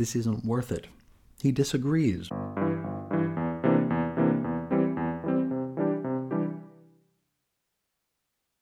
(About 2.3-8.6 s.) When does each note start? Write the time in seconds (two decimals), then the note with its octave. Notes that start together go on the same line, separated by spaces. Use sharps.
2.31 G1
2.57 G2 E3
2.84 G1
3.11 G2 E3
3.37 E2
3.64 C3 E3 A#3 D4
3.90 E2
4.17 C3 E3 A#3 D4
4.44 E2
4.71 E3 G3 C4
4.97 E2
5.24 E3 G3 C4
5.51 C3
5.77 E3 G3 D4 G4
6.04 C3
6.31 E3 G3 D4 G4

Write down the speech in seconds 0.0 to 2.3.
this isn't worth it. He disagrees